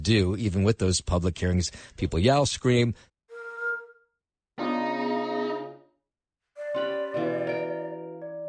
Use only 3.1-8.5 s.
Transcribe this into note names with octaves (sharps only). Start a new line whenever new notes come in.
A#4
C#3 B3 D4 D#4 F4 D#5
D5
C#4 G4 B5 C6 F#6
B2 E3 F#4 B4 F5
A#4 G5
D5